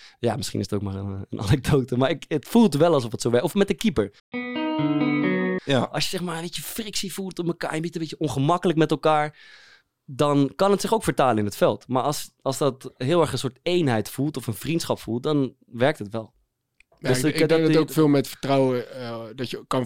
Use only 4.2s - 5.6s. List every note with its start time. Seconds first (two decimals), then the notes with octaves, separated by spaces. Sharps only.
4.34 B3
4.56 D#4
4.79 D3
5.01 B3
5.23 F#3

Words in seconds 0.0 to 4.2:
ja, misschien is het ook maar een, een anekdote. Maar ik, het voelt wel alsof het zo werkt. Of met de keeper.